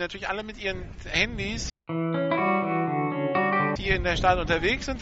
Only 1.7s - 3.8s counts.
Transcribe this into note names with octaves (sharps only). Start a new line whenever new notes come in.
E3
C#4
E4
G3 F#4
E3
D3
C#4
G3 F#4
G4
D3